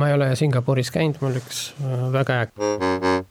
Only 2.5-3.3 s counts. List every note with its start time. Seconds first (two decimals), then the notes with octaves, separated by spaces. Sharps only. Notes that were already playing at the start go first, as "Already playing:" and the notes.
2.59 G#2
2.80 F#2
3.01 F#2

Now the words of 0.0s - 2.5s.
ma ei ole Singapuris käinud, mul üks äh, väga hea